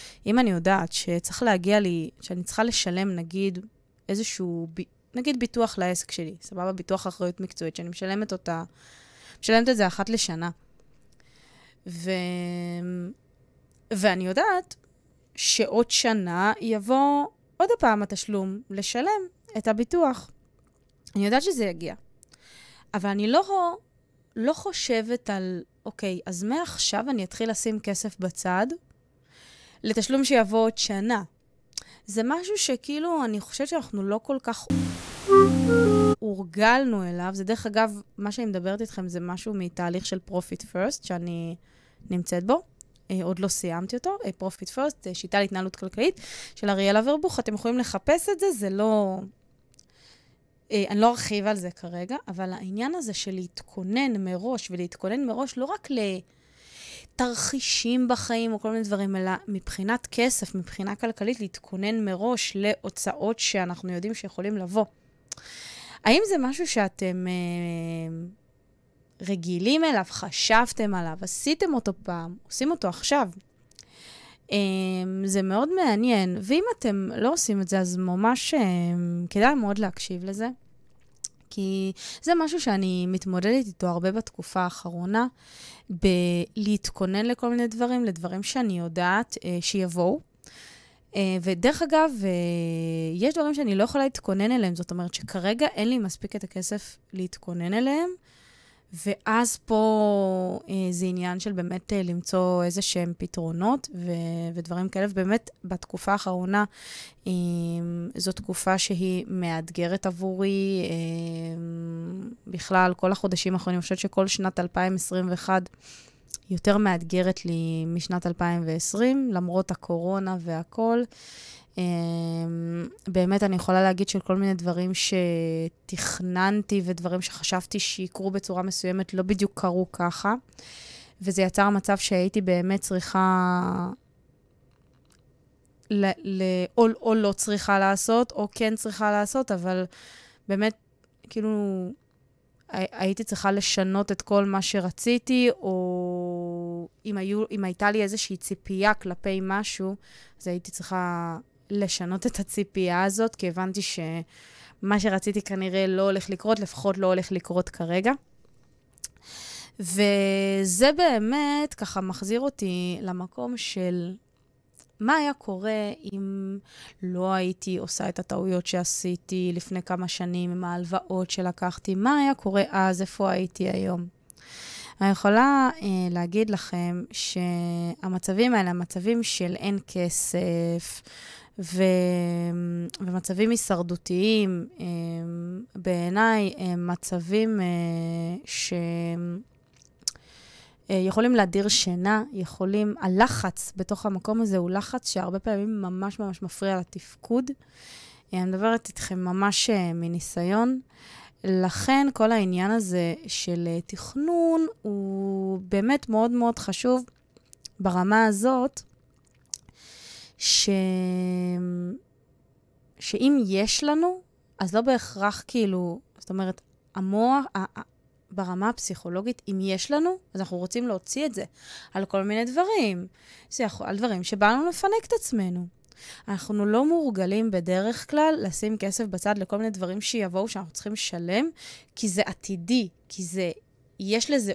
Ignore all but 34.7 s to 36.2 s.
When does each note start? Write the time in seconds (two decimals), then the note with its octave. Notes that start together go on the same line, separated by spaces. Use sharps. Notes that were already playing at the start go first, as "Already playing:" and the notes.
Already playing: G2 F3 C4
35.27 G2 F3 C4 G4
35.64 A#4
35.83 G#4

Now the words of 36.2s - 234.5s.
הורגלנו אליו. זה דרך אגב, מה שאני מדברת איתכם זה משהו מתהליך של Profit First, שאני נמצאת בו. אה, עוד לא סיימתי אותו, אה, Profit First, אה, שיטה להתנהלות כלכלית של אריאלה ורבוך. אתם יכולים לחפש את זה, זה לא... אה, אני לא ארחיב על זה כרגע, אבל העניין הזה של להתכונן מראש, ולהתכונן מראש לא רק לתרחישים בחיים או כל מיני דברים, אלא מבחינת כסף, מבחינה כלכלית, להתכונן מראש להוצאות שאנחנו יודעים שיכולים לבוא. האם זה משהו שאתם אה, רגילים אליו, חשבתם עליו, עשיתם אותו פעם, עושים אותו עכשיו? אה, זה מאוד מעניין, ואם אתם לא עושים את זה, אז ממש אה, כדאי מאוד להקשיב לזה. כי זה משהו שאני מתמודדת איתו הרבה בתקופה האחרונה, בלהתכונן לכל מיני דברים, לדברים שאני יודעת אה, שיבואו. אה, ודרך אגב, אה, יש דברים שאני לא יכולה להתכונן אליהם, זאת אומרת שכרגע אין לי מספיק את הכסף להתכונן אליהם, ואז פה אה, זה עניין של באמת אה, למצוא איזה שהם פתרונות ו- ודברים כאלה, ובאמת בתקופה האחרונה אה, זו תקופה שהיא מאתגרת עבורי. אה, בכלל, כל החודשים האחרונים, אני חושבת שכל שנת 2021 יותר מאתגרת לי משנת 2020, למרות הקורונה והכול. אמ, באמת, אני יכולה להגיד שכל מיני דברים שתכננתי ודברים שחשבתי שיקרו בצורה מסוימת לא בדיוק קרו ככה, וזה יצר מצב שהייתי באמת צריכה... ל, ל, או, או לא צריכה לעשות, או כן צריכה לעשות, אבל באמת, כאילו, הייתי צריכה לשנות את כל מה שרציתי, או אם, היו, אם הייתה לי איזושהי ציפייה כלפי משהו, אז הייתי צריכה לשנות את הציפייה הזאת, כי הבנתי שמה שרציתי כנראה לא הולך לקרות, לפחות לא הולך לקרות כרגע. וזה באמת ככה מחזיר אותי למקום של מה היה קורה אם לא הייתי עושה את הטעויות שעשיתי לפני כמה שנים עם ההלוואות שלקחתי? מה היה קורה אז? איפה הייתי היום? אני יכולה אה, להגיד לכם שהמצבים האלה, המצבים של אין כסף, ו... ומצבים הישרדותיים, אה, בעיניי הם מצבים אה, שהם יכולים להדיר שינה, יכולים, הלחץ בתוך המקום הזה הוא לחץ שהרבה פעמים ממש ממש מפריע לתפקוד. אני מדברת איתכם ממש מניסיון. לכן כל העניין הזה של תכנון הוא באמת מאוד מאוד חשוב ברמה הזאת, ש... שאם יש לנו, אז לא בהכרח כאילו, זאת אומרת, המוח, ברמה הפסיכולוגית, אם יש לנו, אז אנחנו רוצים להוציא את זה על כל מיני דברים. זה יכול, על דברים שבאנו לפנק את עצמנו. אנחנו לא מורגלים בדרך כלל לשים כסף בצד לכל מיני דברים שיבואו, שאנחנו צריכים לשלם, כי זה עתידי, כי זה יש לזה